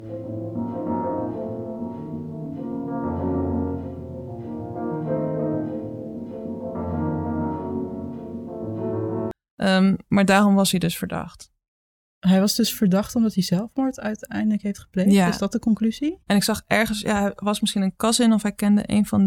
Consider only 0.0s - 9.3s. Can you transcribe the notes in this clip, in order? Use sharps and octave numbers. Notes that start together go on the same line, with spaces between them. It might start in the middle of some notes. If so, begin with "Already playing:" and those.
Already playing: A2
F3 C4
A2
F3 C4
F#2
F3 C4 D#4
F#2
F3 C4 D#4
A#2
A3 C4
A#2
A3 C4
F#2
D#3 A3
F#2
D#3 A3
C#3
F3 A#3
C#3
F3 A#3
F2
C#3 F#3 A#3 C#4
F2
C#3 F#3 A#3 C#4
C3
F#3 C4
C3
F#3 C4
A#2
F3 A#3 D#4
A#2
F3 A#3 D#4
D#3
A3 C4 D#4
D#3
A3 C4 D#4
A#2
A3 C4 D#4
A#2
A3 C4 D#4
F#2
F3 A3 C4
F#2
F3 A3 C4
F2
D#3 A#3 D#4
F2
D#3 A#3 D#4
F#2
C#3 F#3 A3
F#2
C#3 F#3 A3
F#2
F3 A3
F#2
F3 A3
A2
F#3 A3
A2
F#3 A3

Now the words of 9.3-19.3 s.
Um, maar daarom was hij dus verdacht. Hij was dus verdacht omdat hij zelfmoord uiteindelijk heeft gepleegd. Ja. Is dat de conclusie? En ik zag ergens, ja, hij was misschien een cousin of hij kende een van